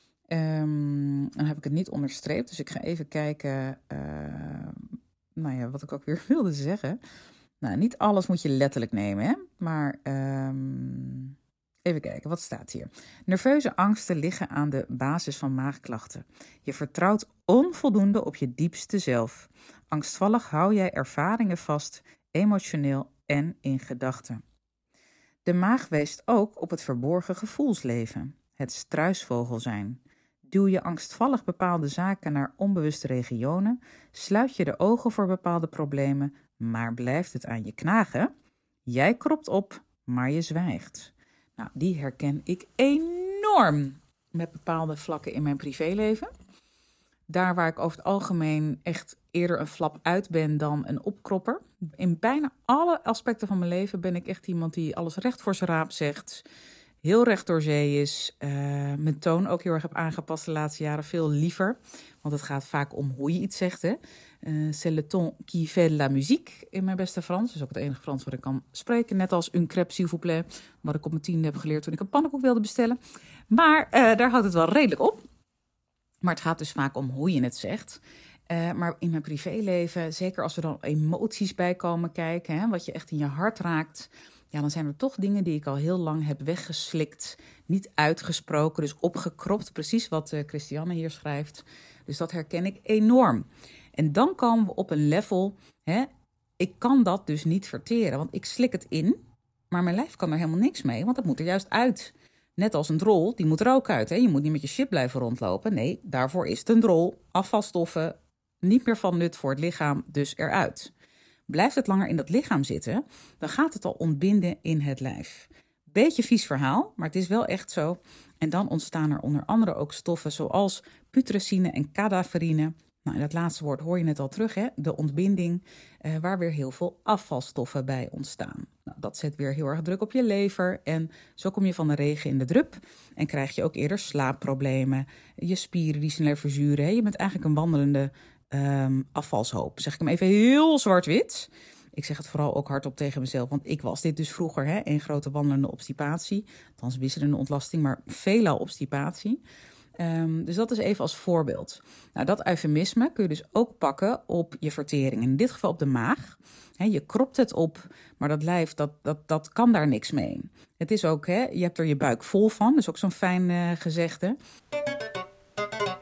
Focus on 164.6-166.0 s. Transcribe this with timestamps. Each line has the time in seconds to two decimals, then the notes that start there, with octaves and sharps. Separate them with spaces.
164.72 D4
164.87 C#4
165.00 A3
165.15 F#3
165.58 G#3
165.72 A3
165.80 G#3
165.86 F#3